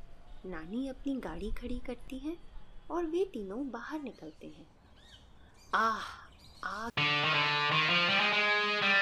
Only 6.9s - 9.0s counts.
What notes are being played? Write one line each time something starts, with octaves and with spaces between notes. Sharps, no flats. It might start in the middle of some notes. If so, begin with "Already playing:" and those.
D3
D#3
D3
D#3
F3
G3
G#3
G#3
G3